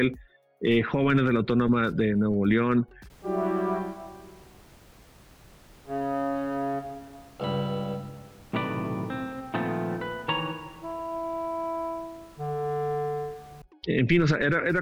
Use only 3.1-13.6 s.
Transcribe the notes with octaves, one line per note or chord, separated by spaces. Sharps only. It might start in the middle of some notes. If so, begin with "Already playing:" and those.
F#3 G3 E4 F#4 G4
C#3
C#2 G2 B5
B1 A2 C3 D#3 B4 D5
C4
A#2 D#3 F3 A3 B3 C4
B4
D#3 E3 B4 C#5 A#5
E4
D3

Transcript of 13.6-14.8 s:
en fin, o sea, era, era